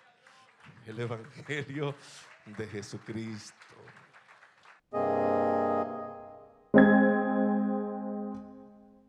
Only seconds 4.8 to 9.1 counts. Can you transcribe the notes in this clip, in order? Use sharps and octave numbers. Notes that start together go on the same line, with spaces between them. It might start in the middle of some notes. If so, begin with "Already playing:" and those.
G2 C3 A#3 C4 G#4 D#5
G#3 C4 G#6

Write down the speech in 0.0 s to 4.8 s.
El Evangelio de Jesucristo.